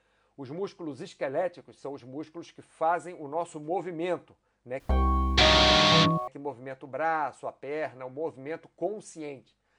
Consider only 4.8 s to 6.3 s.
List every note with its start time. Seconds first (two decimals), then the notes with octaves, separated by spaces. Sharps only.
4.89 C2 G5 C#6
5.38 G2 D#3 F#4 C#5 D#5
5.92 E3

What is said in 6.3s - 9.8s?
Que movimenta o braço, a perna, o movimento consciente.